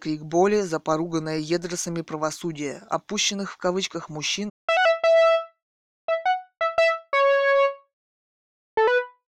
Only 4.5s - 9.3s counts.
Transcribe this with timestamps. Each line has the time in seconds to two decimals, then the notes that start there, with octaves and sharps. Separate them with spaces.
4.69 E5
4.77 F#5
4.85 E5
5.04 E5
6.08 E5
6.26 F#5
6.61 E5
6.78 E5
7.13 C#5
8.77 A4
8.87 B4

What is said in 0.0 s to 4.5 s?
крик боли за поруганное едросами правосудие, опущенных в кавычках мужчин